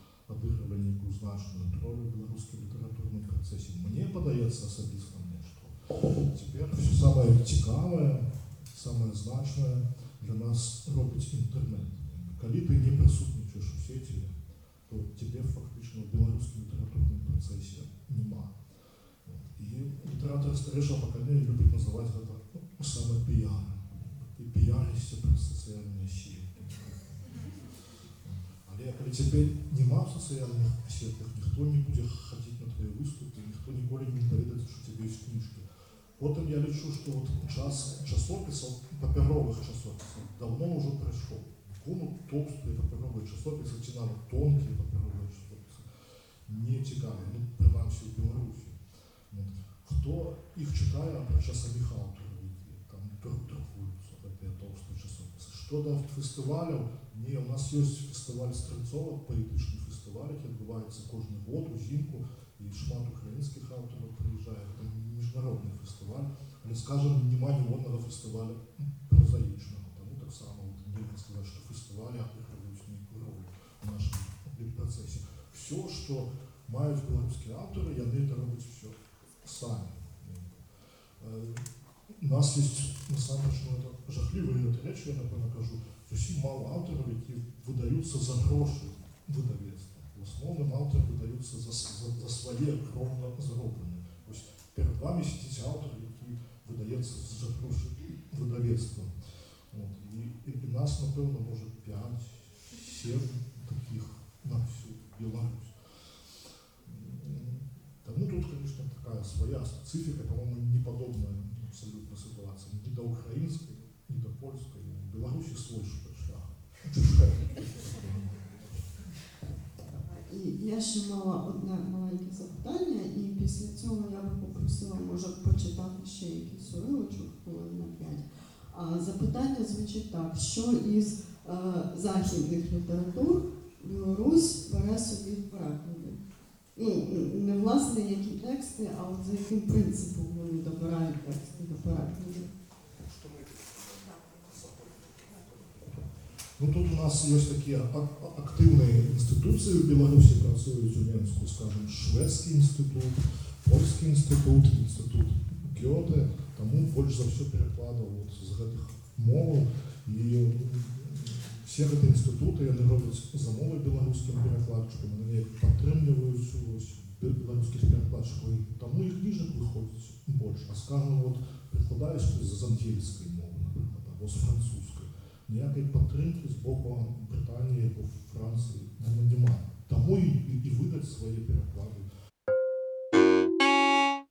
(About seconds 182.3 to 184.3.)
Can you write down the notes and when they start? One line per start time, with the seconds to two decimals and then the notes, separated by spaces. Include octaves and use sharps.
182.48 C5
183.13 F#2 E4 F#4
183.60 C#4